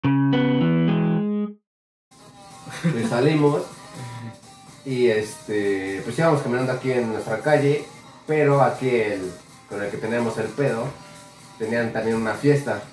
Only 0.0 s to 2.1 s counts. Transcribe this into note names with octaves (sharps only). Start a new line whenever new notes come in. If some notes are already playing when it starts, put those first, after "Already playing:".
C#3
B3
E3
G#3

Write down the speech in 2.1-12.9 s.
Y salimos. Y este, pues íbamos caminando aquí en nuestra calle. Pero aquí el, con el que teníamos el pedo, tenían también una fiesta.